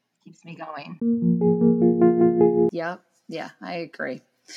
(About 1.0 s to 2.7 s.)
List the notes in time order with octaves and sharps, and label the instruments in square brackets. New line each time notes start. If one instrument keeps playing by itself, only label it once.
[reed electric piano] A#3
F3
G#4
A#3
F4
F4
F4
G#4